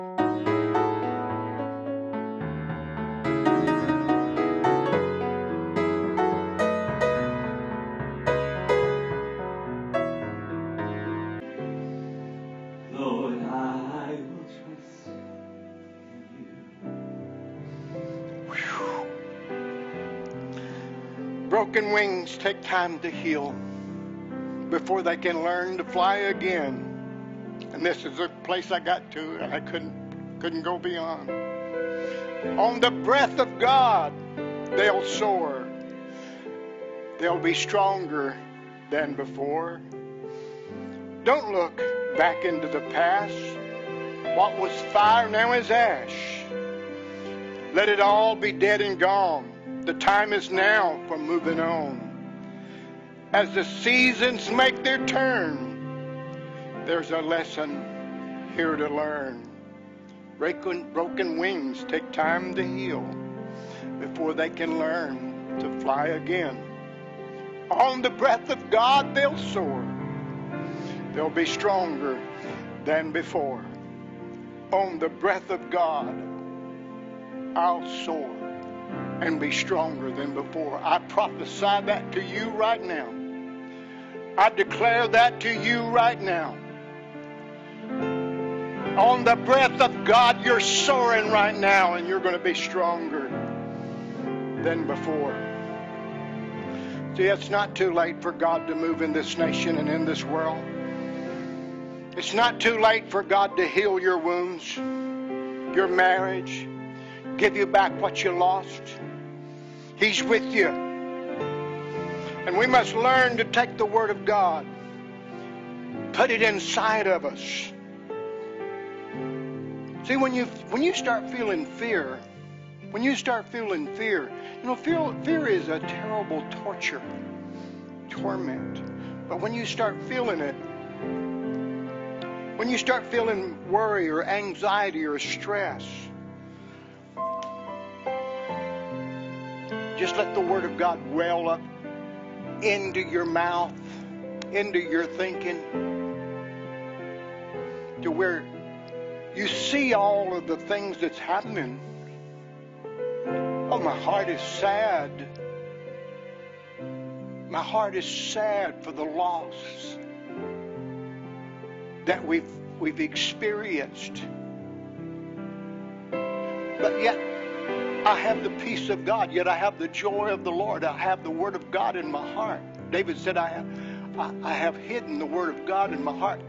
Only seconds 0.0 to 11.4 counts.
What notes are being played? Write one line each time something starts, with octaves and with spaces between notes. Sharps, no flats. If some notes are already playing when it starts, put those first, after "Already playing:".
Already playing: F#3
A2 D#4 F#4
A2 E4 G#4
A2 F#4 A4
B3
A2
C#4
C#4
A3
D#2
D#2
A3
C#3 E4 G#4
D#4 F#4
E2
D#4
C#3
D#4
B3 D#4 F#4
B3 E4 G#4
C#3 F#4 A4
C#5
F#2 G#4 B4
B3
E3
F#2 E4 G#4
F#2
F#4 A4
F#2
A3 B4 D#5
C#2
B4 D#5
B2
A3
A3
C#2
C#2 B4 D#5
F#3
G#4 B4
C#2
C#2
F#3
B2
E3 C#5 E5
G#2
E3
G#2
E3